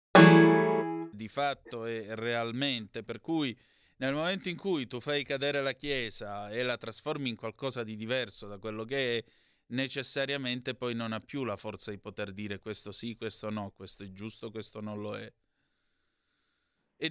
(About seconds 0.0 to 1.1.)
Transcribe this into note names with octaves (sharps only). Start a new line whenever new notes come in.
E3 F#3 G3 A3 E4 G#4